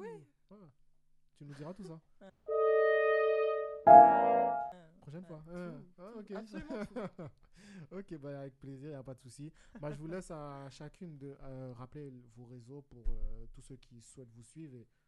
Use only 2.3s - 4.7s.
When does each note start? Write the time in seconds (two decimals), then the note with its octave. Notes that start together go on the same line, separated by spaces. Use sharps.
2.48 A4 D5 D#5
3.87 A1 E2 A#3 E5 F5 G#5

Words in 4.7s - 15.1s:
Prochaine fois. tout. Ah, ok. Absolument tout. ok, bah, avec plaisir, il a pas de souci. bah, je vous laisse à chacune de euh, rappeler vos réseaux pour euh, tous ceux qui souhaitent vous suivre et